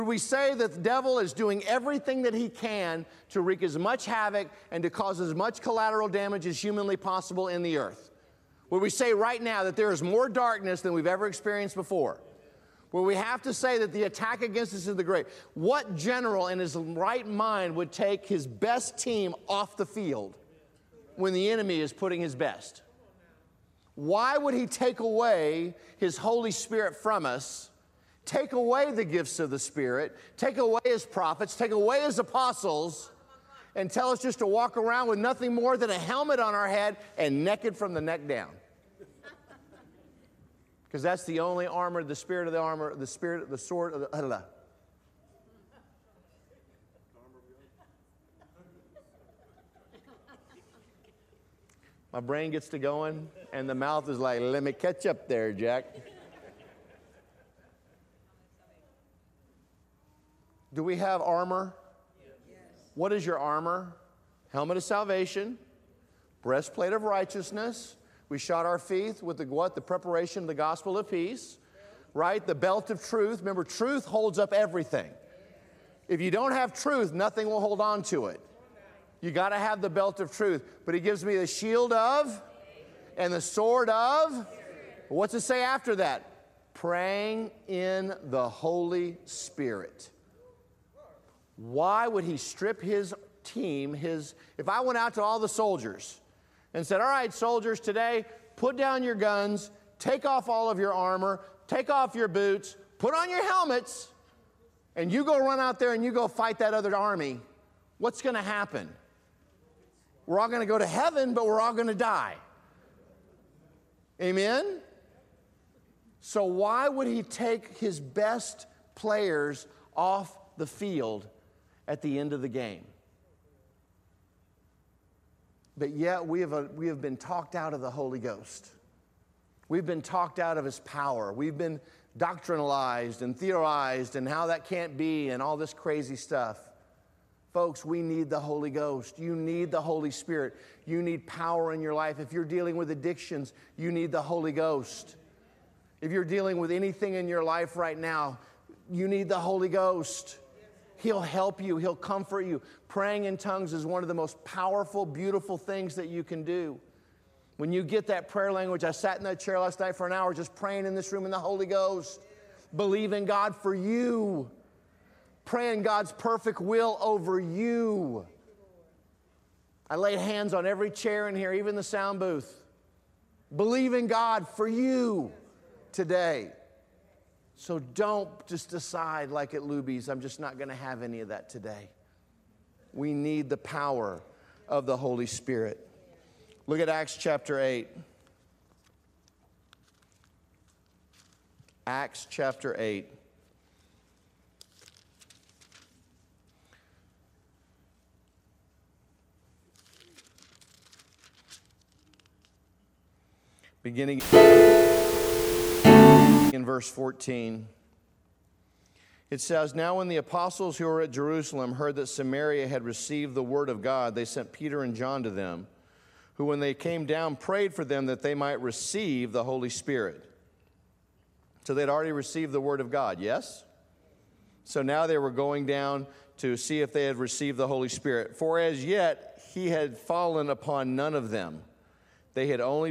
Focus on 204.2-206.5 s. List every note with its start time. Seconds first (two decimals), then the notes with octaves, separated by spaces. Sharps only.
204.32 F4 G#4 A4 B4 D5 E5
205.84 D3 A3 B3 C#4 F#4 A4
206.19 D4